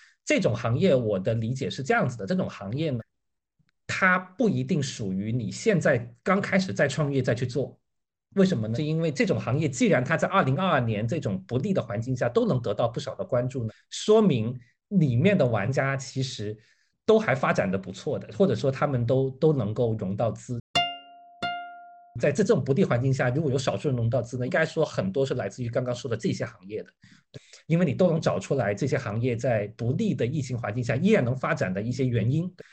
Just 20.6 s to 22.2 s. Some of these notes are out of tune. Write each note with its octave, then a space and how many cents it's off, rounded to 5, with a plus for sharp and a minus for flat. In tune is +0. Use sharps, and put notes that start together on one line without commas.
F5 +5
F5 +10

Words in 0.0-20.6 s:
这种行业，我的理解是这样子的：这种行业呢，它不一定属于你现在刚开始在创业再去做。为什么呢？是因为这种行业既然它在二零二二年这种不利的环境下都能得到不少的关注呢，说明里面的玩家其实都还发展的不错的，或者说他们都都能够融到资。